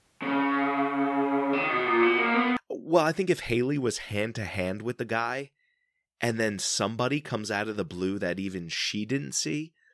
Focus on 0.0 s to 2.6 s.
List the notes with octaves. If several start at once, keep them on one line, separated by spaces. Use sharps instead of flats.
C#3
D#3
B2
A#2
B2
A#3
B3